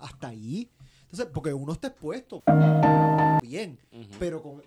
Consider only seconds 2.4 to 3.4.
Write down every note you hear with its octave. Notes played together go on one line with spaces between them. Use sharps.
D#3 F5
D#3 A5
A5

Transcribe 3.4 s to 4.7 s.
bien. Pero con,